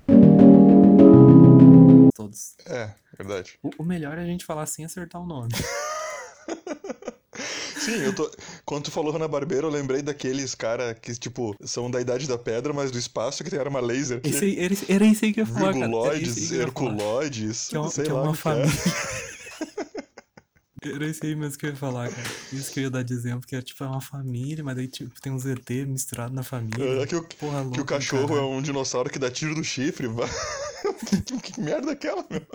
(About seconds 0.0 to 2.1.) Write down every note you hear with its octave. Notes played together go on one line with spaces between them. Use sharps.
G3 A#3 C#4
D#3
G3 A#3 C#4
G#3
C#4 E4 G#4
G#3
C#4 E4 G#4
C3
E3 G#3 C4
C3
E3 G#3 C4
E3
G#3 C4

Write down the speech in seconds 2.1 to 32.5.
todos. É, verdade. O, o melhor é a gente falar sem acertar o nome. Sim, eu tô. Quando tu falou Hanna Barbeira, eu lembrei daqueles cara que, tipo, são da idade da pedra, mas do espaço que tem arma laser. Esse aí, era, isso aí que eu ia falar, cara. Que falar. Herculoides, Que é, sei que é lá. uma o que é. Era isso aí mesmo que eu ia falar, cara. Isso que eu ia dar de exemplo, que é tipo, é uma família, mas daí tipo, tem um ZT misturado na família. É que o, Porra que o cachorro cara. é um dinossauro que dá tiro no chifre. vai. que, que merda é aquela, meu?